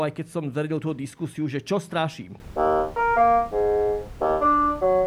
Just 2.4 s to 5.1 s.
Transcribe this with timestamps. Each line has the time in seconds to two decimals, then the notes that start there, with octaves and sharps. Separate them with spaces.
2.56 D#2
2.96 A#4
3.16 A#3
3.52 G#2
4.21 D#2
4.41 D4
4.82 F#3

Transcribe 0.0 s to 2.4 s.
aj keď som zvedel tú diskusiu, že čo straším,